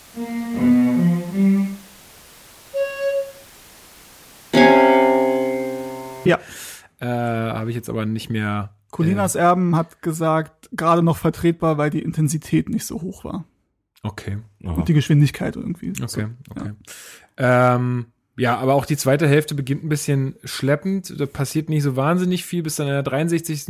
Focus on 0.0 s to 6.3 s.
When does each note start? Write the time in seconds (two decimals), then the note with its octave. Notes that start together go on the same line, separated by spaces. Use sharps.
0.15 A#3
0.54 B2
0.97 F3
1.29 G3
2.74 C#5
4.53 C3 C#4 F5 G#5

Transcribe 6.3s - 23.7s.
Ja. Äh, habe ich jetzt aber nicht mehr. Colinas äh, Erben hat gesagt, gerade noch vertretbar, weil die Intensität nicht so hoch war. Okay. Aha. Und die Geschwindigkeit irgendwie. Okay, so, okay. Ja. Ähm, ja, aber auch die zweite Hälfte beginnt ein bisschen schleppend. Da passiert nicht so wahnsinnig viel, bis dann in der 63.